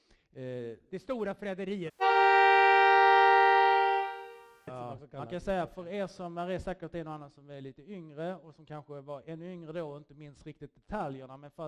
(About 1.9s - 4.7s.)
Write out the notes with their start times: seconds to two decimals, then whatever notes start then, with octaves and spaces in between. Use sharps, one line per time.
2.02 G4 A#4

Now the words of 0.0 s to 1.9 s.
Eh, det stora förräderiet.